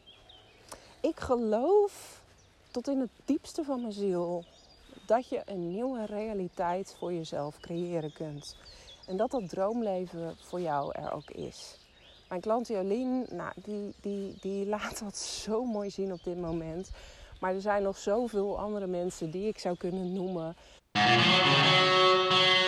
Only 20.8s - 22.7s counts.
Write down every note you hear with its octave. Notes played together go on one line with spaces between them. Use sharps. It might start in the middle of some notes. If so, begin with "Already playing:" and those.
G#2
A#2
F3
F#3
C#3
D#3
F#3
F#3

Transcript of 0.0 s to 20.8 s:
Ik geloof tot in het diepste van mijn ziel dat je een nieuwe realiteit voor jezelf creëren kunt. En dat dat droomleven voor jou er ook is. Mijn klant Jolien, nou, die, die, die laat dat zo mooi zien op dit moment. Maar er zijn nog zoveel andere mensen die ik zou kunnen noemen.